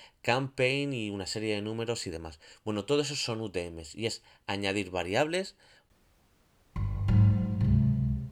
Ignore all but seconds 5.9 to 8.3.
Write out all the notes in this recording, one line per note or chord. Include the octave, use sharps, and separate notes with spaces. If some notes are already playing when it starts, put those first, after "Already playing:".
G1
G#2 F#3
C#2 C3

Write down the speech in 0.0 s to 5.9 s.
campaign y una serie de números y demás. Bueno, todo eso son UTMs y es añadir variables